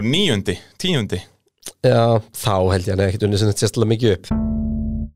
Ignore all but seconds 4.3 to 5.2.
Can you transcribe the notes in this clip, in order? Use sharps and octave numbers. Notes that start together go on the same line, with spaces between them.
F1 D2 A3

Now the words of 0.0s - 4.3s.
Níundi, tíundi? Já, þá held ég hann hefði ekkert unnið sem þetta sérstilega mikið upp.